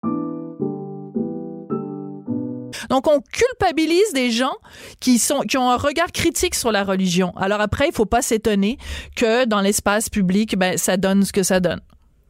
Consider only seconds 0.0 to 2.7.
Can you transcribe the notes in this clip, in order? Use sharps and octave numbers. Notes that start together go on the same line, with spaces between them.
E3 B3 D4 D6
D3 G3 D4
E3 G3 B3
D3 G3 D4 E6
B2 B3 D4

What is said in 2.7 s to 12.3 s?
Donc, on culpabilise des gens qui sont, qui ont un regard critique sur la religion. Alors après, il faut pas s'étonner que dans l'espace public, ben, ça donne ce que ça donne.